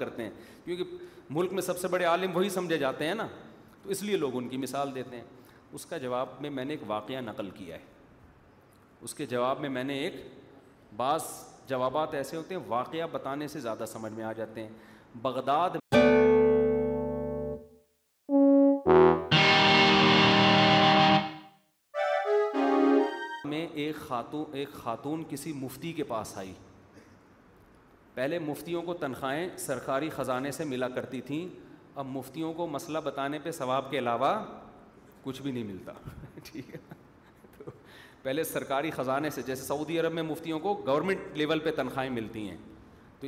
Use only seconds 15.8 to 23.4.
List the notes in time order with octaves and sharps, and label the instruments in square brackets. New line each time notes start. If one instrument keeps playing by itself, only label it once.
[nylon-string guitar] D2 A3 B3 D5
[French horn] C#4
[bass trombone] E2 [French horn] F#4
[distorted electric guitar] D#3 G3
[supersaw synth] D5 E5 F#5 G5 A6
G#4 E5
C#4 D#4 F4 G4 G#4
A#5 G6